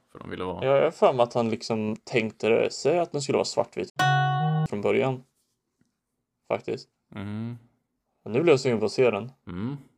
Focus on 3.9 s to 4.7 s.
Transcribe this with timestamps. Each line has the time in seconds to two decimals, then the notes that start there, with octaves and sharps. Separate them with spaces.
3.99 C#3 F#4
4.40 D#3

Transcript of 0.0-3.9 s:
För de ville vara. Jag har för mig att han liksom tänkte det, sig att den skulle vara svartvit